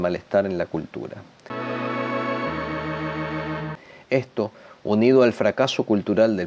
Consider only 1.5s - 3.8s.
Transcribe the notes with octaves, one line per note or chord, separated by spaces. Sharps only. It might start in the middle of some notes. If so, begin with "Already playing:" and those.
Already playing: B2 A3 C#4 E4
D#5
C#5
D#2 D#3 A3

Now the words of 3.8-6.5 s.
Esto unido al fracaso cultural del